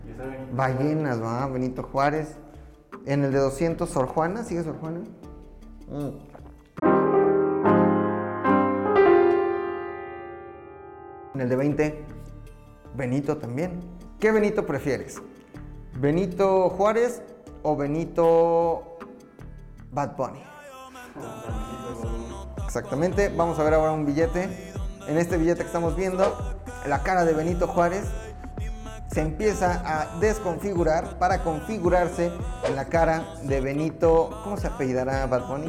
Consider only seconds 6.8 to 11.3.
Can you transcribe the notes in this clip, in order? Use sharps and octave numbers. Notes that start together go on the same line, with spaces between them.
D#3 G3 C4 D#4 F4
G4
G#4
G4
G4
G#2 F3 G#3 C4 G4
G2 G3 C4
G#4
G4
F4